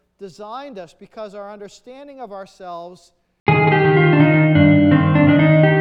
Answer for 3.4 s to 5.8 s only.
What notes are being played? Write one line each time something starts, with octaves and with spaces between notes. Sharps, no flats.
D#3 G#4
G#4
G4
D#3
F4
D4
D#3 D#4
G2 D4
D#3 C4
D4
D#3 D4
D#4
G4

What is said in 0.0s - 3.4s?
designed us because our understanding of ourselves,